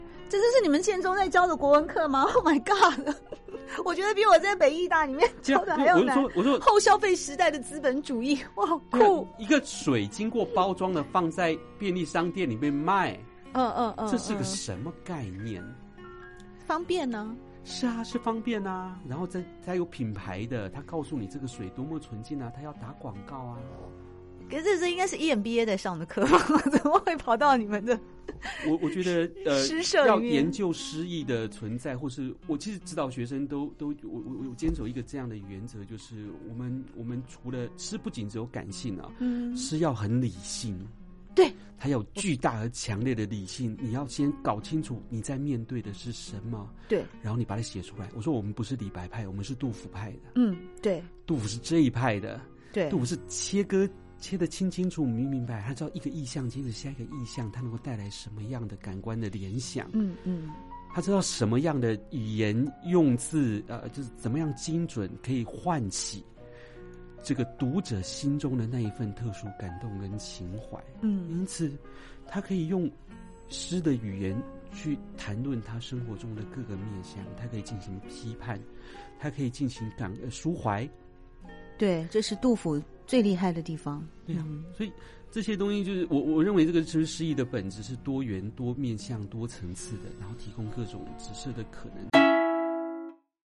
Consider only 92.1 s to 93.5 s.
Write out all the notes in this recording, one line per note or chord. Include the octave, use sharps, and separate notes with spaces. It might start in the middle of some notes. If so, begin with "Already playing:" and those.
C#4 E4 E5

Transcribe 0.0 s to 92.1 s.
这就是你们建中在教的国文课吗？Oh my god！我觉得比我在北艺大里面教的还要难。我说，我说后消费时代的资本主义，哇，好酷！一个水经过包装的放在便利商店里面卖，嗯嗯嗯，这是个什么概念？方便呢？是啊，是方便啊。然后再再有品牌的，他告诉你这个水多么纯净啊，他要打广告啊。可是这这应该是 EMBA 在上的课吧？怎么会跑到你们的？我我觉得呃， 诗社要研究诗意的存在，或是我其实指导学生都都我我我坚守一个这样的原则，就是我们我们除了诗不仅只有感性啊，嗯，诗要很理性，对，它有巨大而强烈的理性，你要先搞清楚你在面对的是什么，对，然后你把它写出来。我说我们不是李白派，我们是杜甫派的，嗯，对，杜甫是这一派的，对，杜甫是切割。切得清清楚、明明白，他知道一个意象接着下一个意象，他能够带来什么样的感官的联想。嗯嗯，他知道什么样的语言用字，呃，就是怎么样精准，可以唤起这个读者心中的那一份特殊感动跟情怀。嗯，因此他可以用诗的语言去谈论他生活中的各个面向，他可以进行批判，他可以进行感呃抒怀。对，这是杜甫。最厉害的地方，对呀、啊，所以这些东西就是我我认为这个就是诗意的本质是多元、多面向、多层次的，然后提供各种指示的可能。